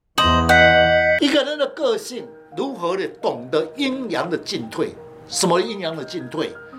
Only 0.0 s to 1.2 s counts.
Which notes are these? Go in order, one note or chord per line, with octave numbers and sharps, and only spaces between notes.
E2 E3 C5 D#5 F#7
D#5 F#5 G6 B6 C#7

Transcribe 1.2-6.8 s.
一个人的个性如何的懂得阴阳的进退。什么阴阳的进退